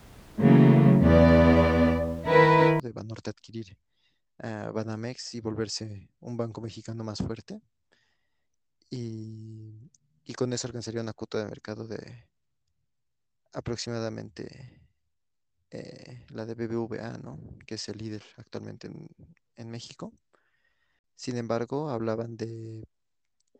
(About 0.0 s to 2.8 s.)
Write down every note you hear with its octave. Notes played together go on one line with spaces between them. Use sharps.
C#3 E3 F#3 A3 A#3
E2 B3 D5
D#3 E4 A#4 B4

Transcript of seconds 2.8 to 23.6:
De Banorte adquirir a Banamex y volverse un banco mexicano más fuerte. Y, y con eso alcanzaría una cuota de mercado de aproximadamente eh, la de BBVA, ¿no? Que es el líder actualmente en, en México. Sin embargo, hablaban de